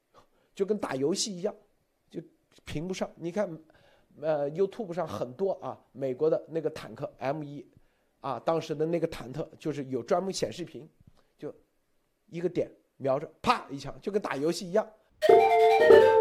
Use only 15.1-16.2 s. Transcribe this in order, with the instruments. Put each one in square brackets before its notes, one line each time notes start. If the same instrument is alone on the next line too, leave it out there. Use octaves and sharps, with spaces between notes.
[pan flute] D#5
[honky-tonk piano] A4 [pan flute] F5
[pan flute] G5
F5
F5
G5
[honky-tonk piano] A#4 [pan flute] D#5
[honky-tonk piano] A4 [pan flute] D5
[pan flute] C5